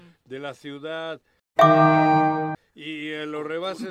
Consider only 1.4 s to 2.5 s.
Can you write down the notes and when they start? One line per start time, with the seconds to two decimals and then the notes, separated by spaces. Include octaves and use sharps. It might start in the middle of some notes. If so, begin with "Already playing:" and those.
1.59 D#3 E5 G5 D6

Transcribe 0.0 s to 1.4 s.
de la ciudad